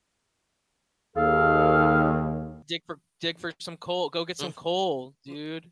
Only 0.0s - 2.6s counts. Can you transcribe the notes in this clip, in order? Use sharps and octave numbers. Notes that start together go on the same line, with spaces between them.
D#2 G#4 A4 F5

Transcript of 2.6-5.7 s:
Dig for dig for some coal. Go get some coal, dude.